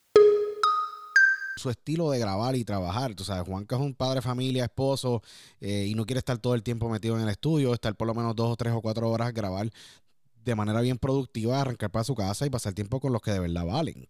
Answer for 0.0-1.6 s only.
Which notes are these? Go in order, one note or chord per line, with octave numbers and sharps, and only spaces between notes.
G#4
D#6
G6